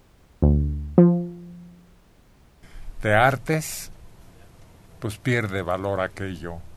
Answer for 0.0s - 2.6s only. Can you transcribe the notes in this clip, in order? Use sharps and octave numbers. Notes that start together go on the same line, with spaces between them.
D2
F3